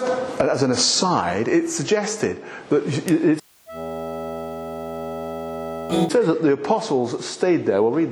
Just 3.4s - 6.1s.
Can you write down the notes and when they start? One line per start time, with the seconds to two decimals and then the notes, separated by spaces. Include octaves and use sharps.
3.68 E2 E5
5.90 F2 E3 F#3